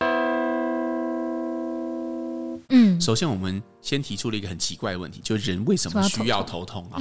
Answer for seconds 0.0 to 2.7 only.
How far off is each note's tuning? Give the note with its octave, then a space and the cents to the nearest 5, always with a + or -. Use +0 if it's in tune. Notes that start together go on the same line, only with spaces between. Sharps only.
B3 +15 E4 +0 C5 +30